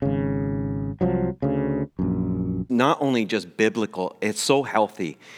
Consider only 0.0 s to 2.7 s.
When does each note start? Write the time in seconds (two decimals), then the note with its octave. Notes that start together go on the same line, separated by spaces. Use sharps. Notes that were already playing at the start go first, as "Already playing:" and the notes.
0.02 G#1 C#3
1.01 C2 F3 F#3
1.42 D2 C#3
1.99 A#1 F#2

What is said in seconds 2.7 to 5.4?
not only just biblical, it's so healthy.